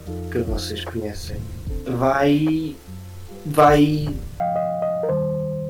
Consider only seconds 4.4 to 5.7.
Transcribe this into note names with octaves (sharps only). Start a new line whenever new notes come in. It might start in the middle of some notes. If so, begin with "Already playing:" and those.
Already playing: F2 F3 D#5 F5 G5
D#5
D#5
A#4
D#2 D#3 G3 C5